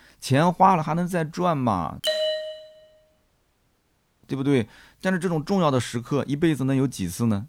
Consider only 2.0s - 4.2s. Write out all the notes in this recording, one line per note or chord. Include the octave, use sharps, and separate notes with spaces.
D#5 F#7 G7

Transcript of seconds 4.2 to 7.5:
对不对？但是这种重要的时刻，一辈子能有几次呢？